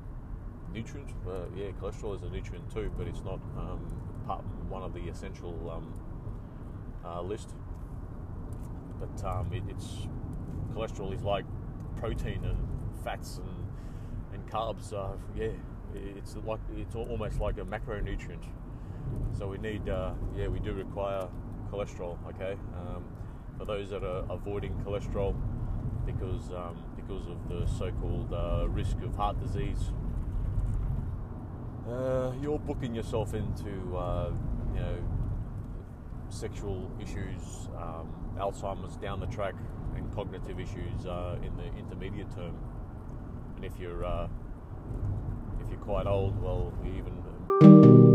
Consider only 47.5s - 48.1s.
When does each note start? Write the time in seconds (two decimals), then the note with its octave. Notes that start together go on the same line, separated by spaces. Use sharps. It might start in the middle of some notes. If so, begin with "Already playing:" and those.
Already playing: G4
47.61 D#3 G3
47.83 B2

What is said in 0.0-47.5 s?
nutrient. Uh, yeah, cholesterol is a nutrient too, but it's not um, part one of the essential um, uh, list. But um, it, it's cholesterol is like protein and fats and and carbs. Uh, yeah, it's like it's almost like a macronutrient. So we need, uh, yeah, we do require cholesterol. Okay, um, for those that are avoiding cholesterol because um, because of the so-called uh, risk of heart disease, uh, you're booking yourself into uh, you know sexual issues, um, Alzheimer's down the track, and cognitive issues uh, in the intermediate term. And if you're uh, if you're quite old, well, even